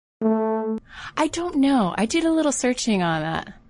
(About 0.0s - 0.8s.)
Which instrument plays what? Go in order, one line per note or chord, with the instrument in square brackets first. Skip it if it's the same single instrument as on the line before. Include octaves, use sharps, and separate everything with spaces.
[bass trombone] A3